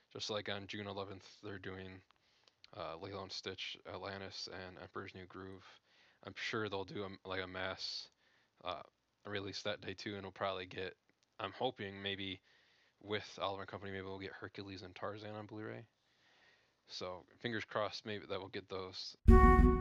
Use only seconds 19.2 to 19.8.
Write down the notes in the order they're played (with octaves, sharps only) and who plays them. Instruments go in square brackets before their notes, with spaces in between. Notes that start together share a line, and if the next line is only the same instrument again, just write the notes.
[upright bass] A#3 [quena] F#4
[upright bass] B3
B3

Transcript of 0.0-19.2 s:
just like on June 11th, they're doing uh, Lilo and Stitch, Atlantis, and Emperor's New Groove. I'm sure they'll do a, like a mass uh, release that day too, and we'll probably get. I'm hoping maybe with Oliver Company, maybe we'll get Hercules and Tarzan on Blu-ray. So fingers crossed, maybe that we'll get those.